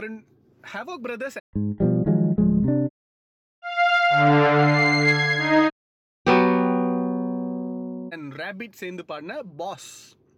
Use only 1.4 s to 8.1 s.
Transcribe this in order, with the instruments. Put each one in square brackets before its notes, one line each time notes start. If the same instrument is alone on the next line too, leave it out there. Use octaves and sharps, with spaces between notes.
[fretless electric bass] G#2
B2 F3 G3
D#3 F3 F#3 G#3
D1 F3 G#3
C3 D4
[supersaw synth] F5
D3
C7
G#6
D#4
[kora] F#3 B3 G4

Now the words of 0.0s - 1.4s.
ரெண்டு ஹேவக் பிரதர்ஸ்